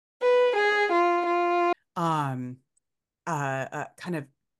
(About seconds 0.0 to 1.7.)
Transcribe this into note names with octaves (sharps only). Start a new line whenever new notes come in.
B4
G#4
F4
F4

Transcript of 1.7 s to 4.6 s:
um, uh, uh, kind of